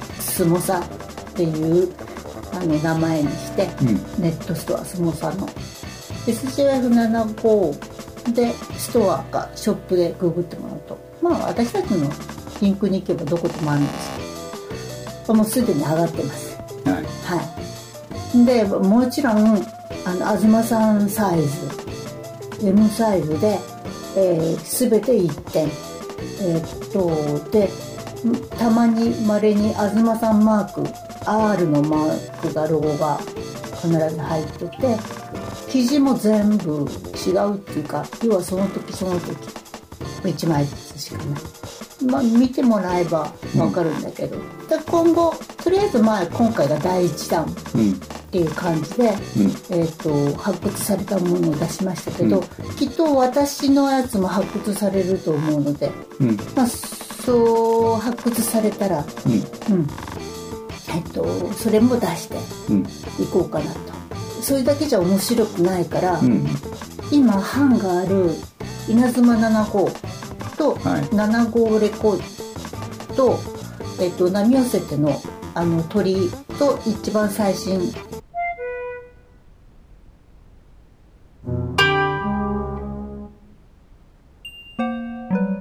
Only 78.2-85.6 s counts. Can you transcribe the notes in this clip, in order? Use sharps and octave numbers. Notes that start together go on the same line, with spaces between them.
F5
B4
F2 B2
D3 G4 B5 D6
C#2 G#3
F7
A#3 C5 F#5
F#3 G3 B4